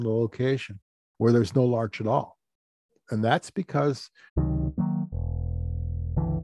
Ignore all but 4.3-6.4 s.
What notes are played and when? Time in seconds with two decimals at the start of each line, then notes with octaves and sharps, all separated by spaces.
4.37 C#2 C3 D#3 F#3
4.78 D#3 F#3 A#3
5.12 E1
6.16 G1 C#2 D3 E3